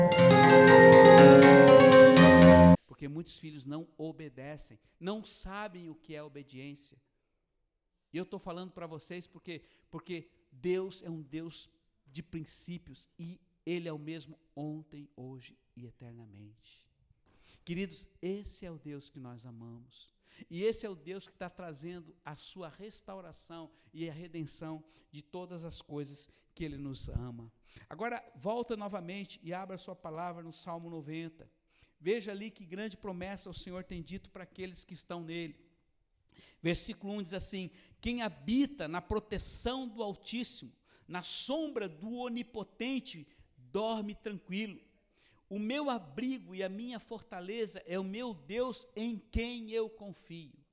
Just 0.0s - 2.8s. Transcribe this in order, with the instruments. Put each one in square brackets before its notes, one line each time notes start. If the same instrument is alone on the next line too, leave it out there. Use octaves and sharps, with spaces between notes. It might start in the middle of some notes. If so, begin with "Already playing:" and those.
Already playing: [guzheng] F3
F5
C3
G#4
F3
C5
F3 A#4
F3
G#4
C#3
F#3 C5
C4
C#5
C4
F2 D#5
F2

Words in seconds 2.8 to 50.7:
porque muitos filhos não obedecem, não sabem o que é obediência. E eu estou falando para vocês porque, porque Deus é um Deus de princípios e Ele é o mesmo ontem, hoje e eternamente. Queridos, esse é o Deus que nós amamos. E esse é o Deus que está trazendo a sua restauração e a redenção de todas as coisas que Ele nos ama. Agora, volta novamente e abra sua palavra no Salmo 90. Veja ali que grande promessa o Senhor tem dito para aqueles que estão nele. Versículo 1 diz assim: Quem habita na proteção do Altíssimo, na sombra do Onipotente, dorme tranquilo. O meu abrigo e a minha fortaleza é o meu Deus em quem eu confio.